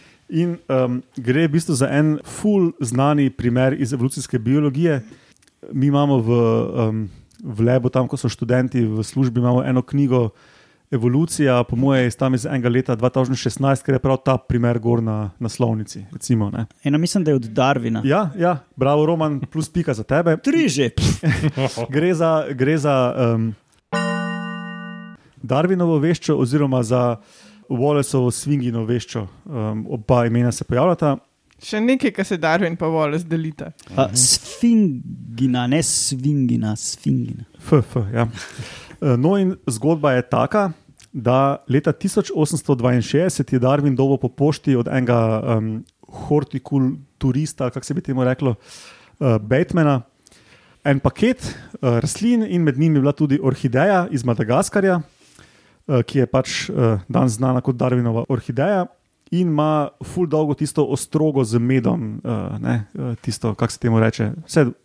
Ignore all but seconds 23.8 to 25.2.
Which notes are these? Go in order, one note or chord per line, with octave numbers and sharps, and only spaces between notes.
F3 A3 D6 F#6 A#6 F7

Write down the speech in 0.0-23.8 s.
In um, gre v bistvu za en ful znani primer iz evolucijske biologije. Mi imamo v, um, v Lebu, tam ko so študenti v službi, imamo eno knjigo Evolucija, po mojem, iz tam iz enega leta 2016, ker je prav ta primer gor na naslovnici. Recimo, ne. Eno mislim, da je od Darvina. ja, ja, bravo, Roman, plus pika za tebe. Tri že. Gre za, gre za um,